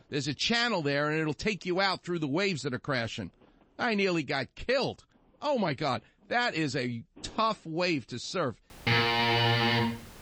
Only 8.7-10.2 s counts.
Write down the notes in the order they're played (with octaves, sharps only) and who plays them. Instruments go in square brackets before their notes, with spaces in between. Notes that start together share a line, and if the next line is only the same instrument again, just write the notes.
[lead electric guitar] A#2